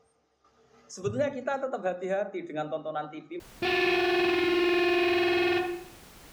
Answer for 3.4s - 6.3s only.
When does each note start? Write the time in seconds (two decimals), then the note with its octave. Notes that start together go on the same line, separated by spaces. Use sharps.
3.63 F4 F#4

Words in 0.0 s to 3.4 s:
Sebetulnya kita tetap hati-hati dengan tontonan TV.